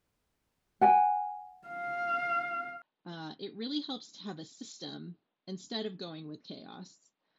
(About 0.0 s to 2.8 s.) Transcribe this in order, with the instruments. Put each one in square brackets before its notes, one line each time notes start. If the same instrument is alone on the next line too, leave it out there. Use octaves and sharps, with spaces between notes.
[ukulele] F#5 G#5
[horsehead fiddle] F5